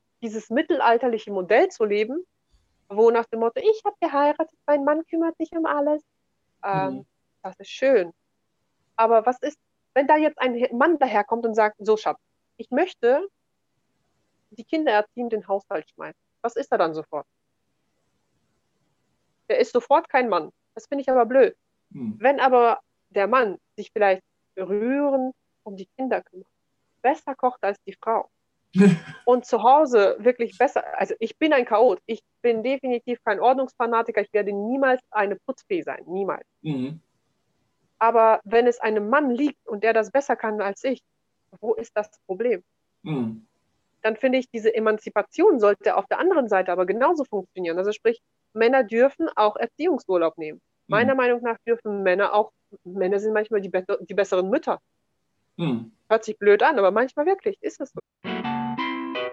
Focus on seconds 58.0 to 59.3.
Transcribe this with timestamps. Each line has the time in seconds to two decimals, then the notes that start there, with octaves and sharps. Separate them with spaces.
58.24 F#3 G3 A3 A#3 E4 F#4
58.44 C#2 A#3 F#5 A5
58.78 C4 E4 B5 C6
59.15 F#4 G4 B4 D#5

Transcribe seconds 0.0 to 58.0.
dieses mittelalterliche Modell zu leben, wo nach dem Motto, ich habe geheiratet, mein Mann kümmert sich um alles. Ähm, mhm. Das ist schön. Aber was ist, wenn da jetzt ein Mann daherkommt und sagt, so Schatz, ich möchte die Kinder erziehen, den Haushalt schmeißen. Was ist er dann sofort? Der ist sofort kein Mann. Das finde ich aber blöd. Mhm. Wenn aber der Mann sich vielleicht rühren, um die Kinder kümmern. Besser kocht als die Frau. und zu Hause wirklich besser. Also ich bin ein Chaot. Ich bin definitiv kein Ordnungsfanatiker. Ich werde niemals eine Putzfee sein. Niemals. Mhm. Aber wenn es einem Mann liegt und der das besser kann als ich, wo ist das Problem? Mhm. Dann finde ich, diese Emanzipation sollte auf der anderen Seite aber genauso funktionieren. Also sprich, Männer dürfen auch Erziehungsurlaub nehmen. Meiner mhm. Meinung nach dürfen Männer auch, Männer sind manchmal die, die besseren Mütter. Mhm. Hört sich blöd an, aber manchmal wirklich ist es so.